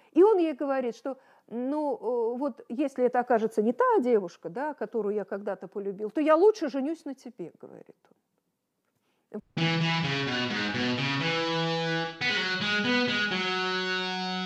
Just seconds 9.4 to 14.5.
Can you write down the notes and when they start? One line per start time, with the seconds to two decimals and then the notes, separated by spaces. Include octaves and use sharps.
9.58 E3
9.81 E3
10.03 C#3
10.27 B2
10.50 G#2
10.74 B2
10.97 C#3
11.20 E3
12.21 B3
12.29 G#3
12.37 F#3
12.61 G#3
12.84 B3
13.08 G#3
13.31 F#3